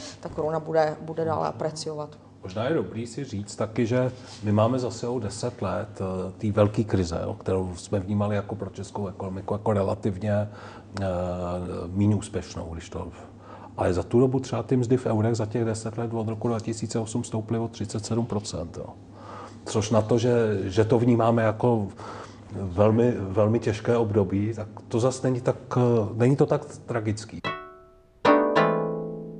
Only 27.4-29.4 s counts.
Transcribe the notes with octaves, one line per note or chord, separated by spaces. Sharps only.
F#4 E5
A3 B3 D4 D#4 F#4 G4
E3 G#3 A3 C4 F4 B4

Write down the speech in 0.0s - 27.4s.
ta koruna bude, bude dále apreciovat. Možná je dobrý si říct taky, že my máme zase o 10 let eh, té velké krize, kterou jsme vnímali jako pro českou ekonomiku jako relativně uh, méně úspěšnou, když to ale za tu dobu třeba ty mzdy v eurech za těch 10 let od roku 2008 stouply o 37 jo což na to, že, že to vnímáme jako velmi, velmi těžké období, tak to zase není, tak, není to tak tragický.